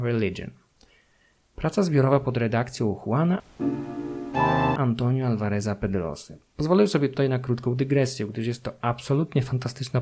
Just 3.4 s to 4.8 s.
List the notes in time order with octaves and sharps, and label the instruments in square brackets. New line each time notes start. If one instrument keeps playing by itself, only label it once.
[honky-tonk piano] A#2 C#3 D4
[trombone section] D#2 C3 [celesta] G#5 B5 [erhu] A5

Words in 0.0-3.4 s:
Religion. Praca zbiorowa pod redakcją Juana